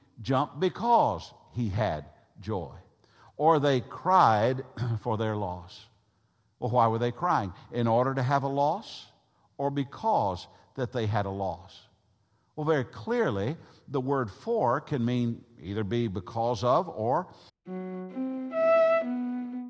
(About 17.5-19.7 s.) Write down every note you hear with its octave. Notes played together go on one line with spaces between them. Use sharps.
F#3
C4
E5
B3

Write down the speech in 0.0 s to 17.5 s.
jump because he had joy? Or they cried for their loss. Well, why were they crying? In order to have a loss? Or because that they had a loss? Well, very clearly, the word for can mean either be because of or